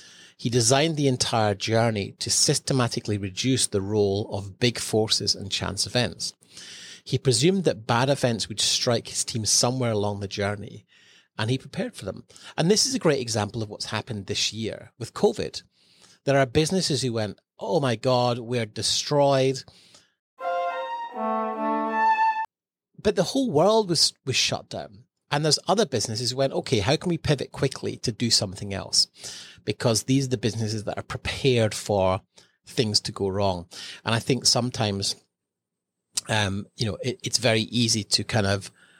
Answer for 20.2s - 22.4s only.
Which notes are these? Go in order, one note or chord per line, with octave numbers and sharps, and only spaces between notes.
C5 F5
A#5
A3 B3
A3 D4
A5